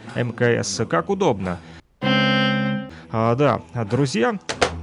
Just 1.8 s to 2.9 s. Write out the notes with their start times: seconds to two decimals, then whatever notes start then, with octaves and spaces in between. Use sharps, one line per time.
2.03 C#2 C4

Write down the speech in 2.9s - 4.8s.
А, да, друзья.